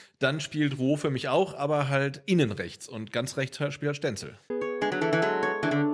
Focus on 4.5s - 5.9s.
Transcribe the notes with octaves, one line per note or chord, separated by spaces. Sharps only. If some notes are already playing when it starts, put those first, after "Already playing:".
Already playing: B3 G#4
C#5
G#3 D4
F#3
E3 A4
E3
F#3 G#3
C#5
E3 D4
D3